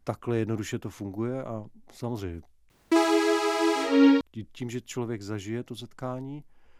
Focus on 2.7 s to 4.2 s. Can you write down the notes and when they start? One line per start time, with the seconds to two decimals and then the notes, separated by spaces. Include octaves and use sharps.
2.92 E4 G#4
3.73 C#4 A#4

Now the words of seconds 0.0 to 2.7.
takhle jednoduše to funguje a samozřejmě